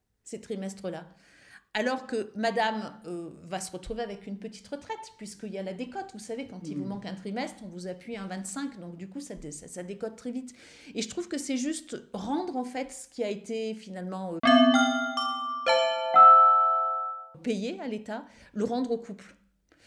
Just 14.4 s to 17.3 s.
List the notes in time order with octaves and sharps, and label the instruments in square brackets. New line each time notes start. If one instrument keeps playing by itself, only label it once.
[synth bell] B3 C4 E5
G5 F6
D6
C5 E5 A5
[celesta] F#5 E6